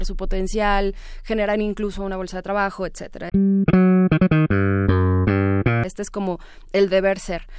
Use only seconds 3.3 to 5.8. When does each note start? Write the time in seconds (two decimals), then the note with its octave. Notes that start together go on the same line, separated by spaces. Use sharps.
3.34 G3
3.68 D#3
3.73 F#3
4.11 D#3
4.21 F#3
4.31 D#3
4.50 G2
4.88 F#2
5.27 G2
5.66 A#2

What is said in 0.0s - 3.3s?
su potencial, generar incluso una bolsa de trabajo, etcétera.